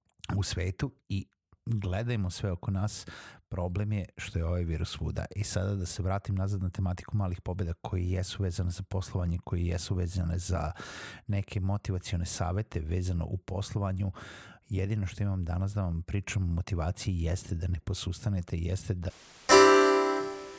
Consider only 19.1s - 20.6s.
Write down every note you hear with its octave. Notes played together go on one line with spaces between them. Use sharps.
C4 D4 E4 G4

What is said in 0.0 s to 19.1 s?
u svetu i gledajmo sve oko nas, problem je što je ovaj virus svuda. I sada da se vratim nazad na tematiku malih pobjeda koji jesu vezane za poslovanje, koji jesu vezane za neke motivacione savete vezano u poslovanju, jedino što imam danas da vam pričam o motivaciji jeste da ne posustanete, jeste da